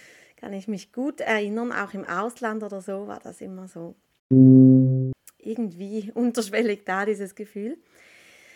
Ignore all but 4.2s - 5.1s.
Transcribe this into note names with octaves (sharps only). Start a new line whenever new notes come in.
C3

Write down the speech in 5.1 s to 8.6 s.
irgendwie unterschwellig da, dieses Gefühl.